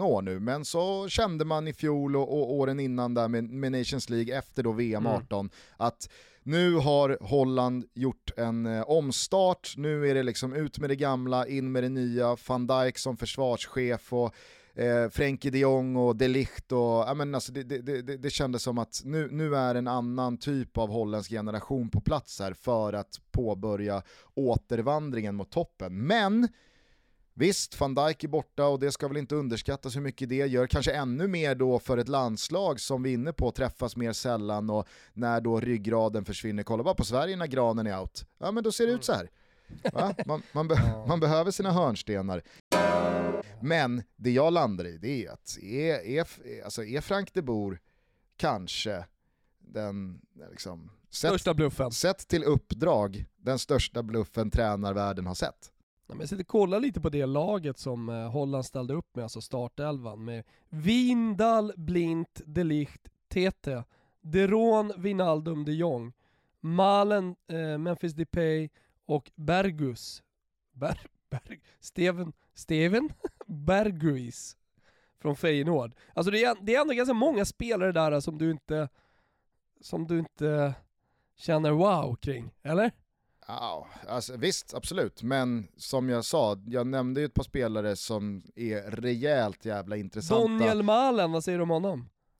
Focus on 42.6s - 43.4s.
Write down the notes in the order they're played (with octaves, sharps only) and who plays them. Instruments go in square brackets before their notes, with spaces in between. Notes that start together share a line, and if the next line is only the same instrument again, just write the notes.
[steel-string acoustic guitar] F2 G3 G#3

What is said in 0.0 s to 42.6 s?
år nu, men så kände man i fjol och, och åren innan där med, med, Nations League efter då VM 18 mm. att nu har Holland gjort en eh, omstart, nu är det liksom ut med det gamla, in med det nya, van Dijk som försvarschef och eh, Frenkie de Jong och de Ligt och, ja, men alltså det, det, det, det kändes som att nu, nu är en annan typ av holländsk generation på plats här för att påbörja återvandringen mot toppen. Men Visst, van Dijk är borta och det ska väl inte underskattas hur mycket det gör. Kanske ännu mer då för ett landslag som vi är inne på träffas mer sällan och när då ryggraden försvinner. Kolla bara på Sverige när granen är out. Ja men då ser det ut så här. Man, man, be man, behöver sina hörnstenar.